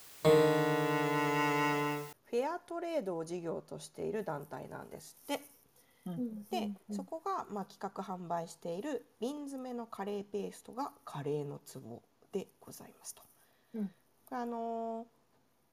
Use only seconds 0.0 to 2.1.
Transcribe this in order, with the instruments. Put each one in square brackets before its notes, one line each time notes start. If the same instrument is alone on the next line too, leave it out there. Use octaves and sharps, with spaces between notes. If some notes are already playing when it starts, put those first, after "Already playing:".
[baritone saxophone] D3 [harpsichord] D#3